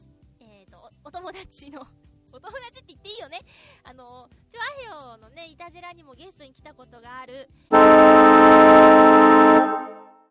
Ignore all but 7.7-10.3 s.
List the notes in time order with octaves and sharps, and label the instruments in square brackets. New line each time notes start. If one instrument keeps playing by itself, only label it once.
[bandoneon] G#3 C4 D#4 A4